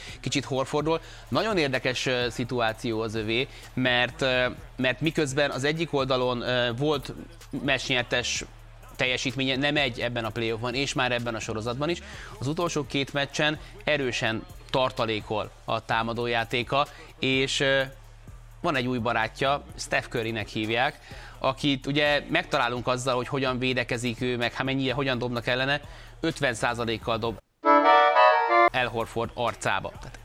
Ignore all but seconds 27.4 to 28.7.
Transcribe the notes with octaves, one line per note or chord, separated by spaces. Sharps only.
D4 E4 A4
A#4 D5 E5 F#5
C#5 D#5 F#5 A5 B5
A#4
F4 D5 F5